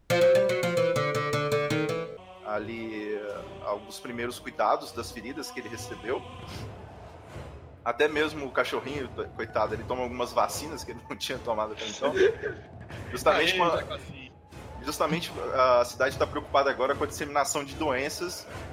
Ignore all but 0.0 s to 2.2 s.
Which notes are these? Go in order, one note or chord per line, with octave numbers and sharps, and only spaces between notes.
F3
F#3
G3
F#3
F3
E3
D3
D3
D3
D3
D#3
E3